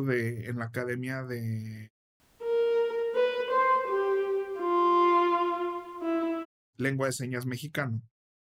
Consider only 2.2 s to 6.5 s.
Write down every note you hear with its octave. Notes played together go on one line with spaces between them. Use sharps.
A#4
B4
C5
G4
F4
E4